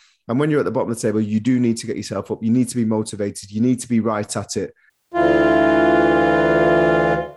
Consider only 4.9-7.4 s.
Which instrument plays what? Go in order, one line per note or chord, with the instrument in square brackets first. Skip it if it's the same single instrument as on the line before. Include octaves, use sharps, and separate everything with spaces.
[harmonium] D2 E3 F4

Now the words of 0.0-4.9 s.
And when you're at the bottom of the table, you do need to get yourself up. You need to be motivated. You need to be right at it.